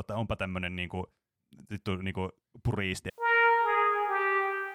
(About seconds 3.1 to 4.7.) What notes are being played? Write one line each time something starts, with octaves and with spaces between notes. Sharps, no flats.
A#4
G#4
G4